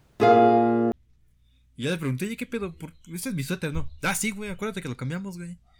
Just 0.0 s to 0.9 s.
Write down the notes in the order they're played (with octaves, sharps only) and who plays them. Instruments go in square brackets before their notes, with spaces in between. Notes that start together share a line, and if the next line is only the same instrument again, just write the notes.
[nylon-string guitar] A#2 G#4 F5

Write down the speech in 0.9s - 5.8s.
Y ya le pregunté, oye, ¿qué pedo? ¿Por- Este es mi suéter, ¿no? Ah, sí, güey, acuérdate que lo cambiamos, güey.